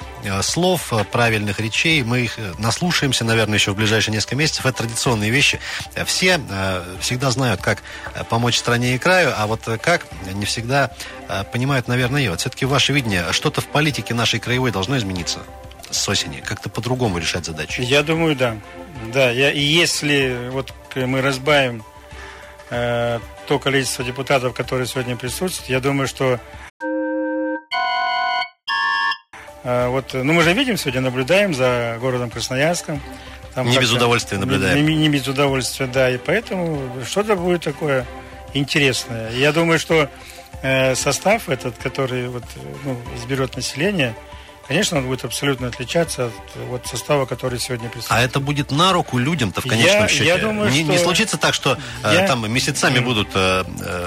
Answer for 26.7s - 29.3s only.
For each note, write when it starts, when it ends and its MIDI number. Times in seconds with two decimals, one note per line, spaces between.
26.81 27.54 63
26.81 27.54 72
27.72 28.41 77
27.72 28.41 78
27.72 28.41 83
27.72 28.41 84
27.72 28.41 90
28.68 29.11 82
28.68 29.11 84
28.68 29.11 85
28.68 29.11 92
28.68 29.11 93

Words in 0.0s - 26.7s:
э, слов, э, правильных речей, мы их э, наслушаемся, наверное, еще в ближайшие несколько месяцев. Это традиционные вещи. Все всегда знают, как помочь стране и краю, а вот как не всегда понимают, наверное, и вот все-таки ваше видение, что-то в политике нашей краевой должно измениться с осени, как-то по-другому решать задачи? Я думаю, да. Да, я, и если вот мы разбавим э, то количество депутатов, которые сегодня присутствуют, я думаю, что